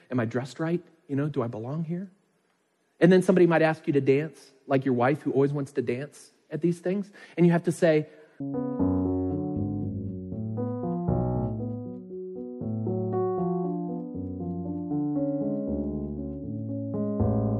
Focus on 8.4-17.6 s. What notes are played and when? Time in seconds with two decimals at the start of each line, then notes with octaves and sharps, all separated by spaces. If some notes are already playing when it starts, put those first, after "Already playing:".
Already playing: C#3
8.54 B3
8.79 F#2
9.05 F#3
9.30 D3
9.56 G#1
9.82 F#2
10.07 F#3
10.32 A2
10.57 B3
10.83 F3
11.08 B1
11.35 A2
11.59 B3
11.86 F#3
12.10 F#4
12.35 B3
12.61 A2
12.87 F#3
13.13 F#4
13.38 F3
13.64 D4
13.88 B3
14.14 F#2
14.40 F3
14.65 D4
14.91 D3
15.16 C#4
15.41 G#3
15.67 D2
15.92 D3
16.17 C#4
16.44 A2
16.69 C#4
16.94 G#3
17.20 A1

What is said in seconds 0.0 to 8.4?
Am I dressed right? You know, do I belong here? And then somebody might ask you to dance, like your wife who always wants to dance at these things. And you have to say,